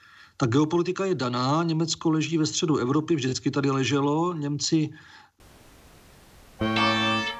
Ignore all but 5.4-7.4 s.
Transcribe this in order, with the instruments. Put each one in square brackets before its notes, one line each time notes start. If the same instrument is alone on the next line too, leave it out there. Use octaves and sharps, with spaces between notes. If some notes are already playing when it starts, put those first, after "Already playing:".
[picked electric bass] A2 [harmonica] C#5 G5
[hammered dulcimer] A#3 C#4 [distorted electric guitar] A4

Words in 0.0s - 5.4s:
Ta geopolitika je daná, Německo leží ve středu Evropy, vždycky tady leželo, Němci